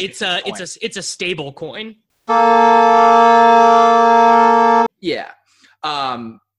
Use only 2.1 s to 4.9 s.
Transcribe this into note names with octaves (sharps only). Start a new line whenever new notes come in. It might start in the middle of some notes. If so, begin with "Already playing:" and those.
A#3 A4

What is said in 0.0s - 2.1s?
Yeah, it's a coin. it's a it's a stable coin.